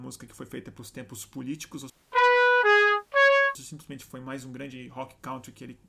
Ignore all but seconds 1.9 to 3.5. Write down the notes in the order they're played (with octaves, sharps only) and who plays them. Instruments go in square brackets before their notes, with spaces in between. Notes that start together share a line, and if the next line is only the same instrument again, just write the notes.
[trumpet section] B4
G#4
C#5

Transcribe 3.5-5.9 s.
se simplesmente foi mais um grande rock country que ele